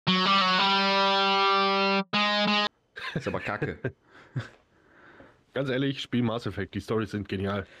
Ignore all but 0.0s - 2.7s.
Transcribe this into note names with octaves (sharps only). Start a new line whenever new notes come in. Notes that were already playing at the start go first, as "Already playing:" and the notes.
F#3
G3
F#3
G3
G#3
G#3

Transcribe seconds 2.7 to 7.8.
Ist aber kacke. Ganz ehrlich, Spiel Mass Effect, die Storys sind genial.